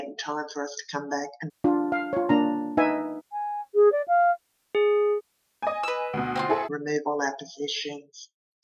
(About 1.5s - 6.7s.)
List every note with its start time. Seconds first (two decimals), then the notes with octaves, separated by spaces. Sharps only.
1.64 D4 F4
1.92 F5
2.13 F4 C#5
2.29 A#3 D4 A#5
2.77 D#4 B4 E5 G#5
3.32 G#5
3.75 G#4
3.92 D5
4.08 F5
4.75 G#4
5.62 D#5 G#5
5.83 B4 E6
6.13 D2 B2
6.36 C4 D#4 F4
6.49 E4 G#4 A4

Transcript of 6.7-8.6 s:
remove all our possessions.